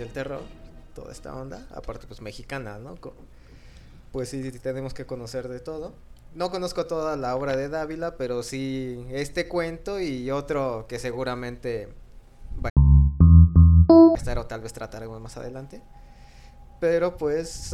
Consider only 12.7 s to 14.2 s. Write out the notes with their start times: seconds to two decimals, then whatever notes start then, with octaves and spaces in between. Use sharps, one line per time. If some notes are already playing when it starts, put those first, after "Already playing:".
12.77 C#2
13.20 E2
13.56 E2
13.90 E4